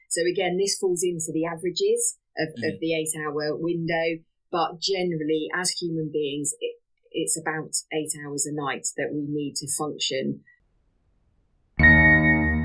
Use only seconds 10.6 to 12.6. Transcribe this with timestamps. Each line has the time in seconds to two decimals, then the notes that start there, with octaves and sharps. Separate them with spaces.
11.79 D#2 A#6 C#7